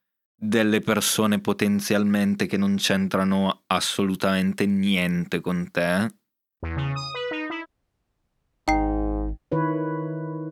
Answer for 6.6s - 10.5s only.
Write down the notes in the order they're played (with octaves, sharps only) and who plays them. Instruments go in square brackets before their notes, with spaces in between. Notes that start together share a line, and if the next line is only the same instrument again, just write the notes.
[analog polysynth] E2
C#3
D#6
B4
D#4
E4
[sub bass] G#1 [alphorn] G#2 [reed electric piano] D#4 [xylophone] G5 C7
[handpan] D#3 E4 B4 C#5